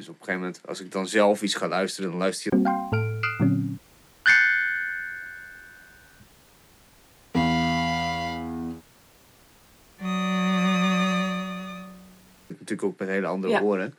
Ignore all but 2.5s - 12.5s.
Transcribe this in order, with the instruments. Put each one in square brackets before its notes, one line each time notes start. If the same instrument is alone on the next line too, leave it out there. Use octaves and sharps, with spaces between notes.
[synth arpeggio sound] G3 A#3 C4 F#4
F5 G5 C6
A2 A4 F6 D7
D#6 F6 F#6 C7 D7 E7
A#2 D3 F#3 C4 C#4
[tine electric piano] F#6 G6 A6 C7 C#7
[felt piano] E2 [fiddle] F5 B5
[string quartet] F#3 D5 D#6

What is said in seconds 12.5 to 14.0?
het natuurlijk ook met hele andere Ja. oren.